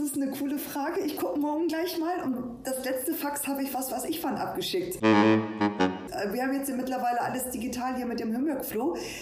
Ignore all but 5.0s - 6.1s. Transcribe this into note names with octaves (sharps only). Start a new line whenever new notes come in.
A2
G#2
A2
G#2
F#2